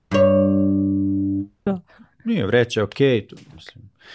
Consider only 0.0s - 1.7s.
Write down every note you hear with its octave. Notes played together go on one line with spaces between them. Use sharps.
G2 C#5